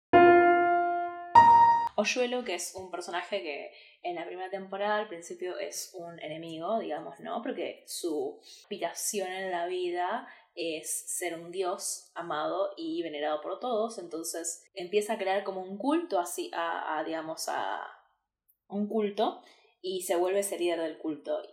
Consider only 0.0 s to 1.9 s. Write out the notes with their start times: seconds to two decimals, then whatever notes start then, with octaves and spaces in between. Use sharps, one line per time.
0.13 F4
1.35 A#5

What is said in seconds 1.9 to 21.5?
Oyuelo, que es un personaje que en la primera temporada al principio es un enemigo, digamos, ¿no? Porque su aspiración en la vida es ser un dios amado y venerado por todos, entonces empieza a crear como un culto así, a, a digamos, a un culto y se vuelve ese líder del culto.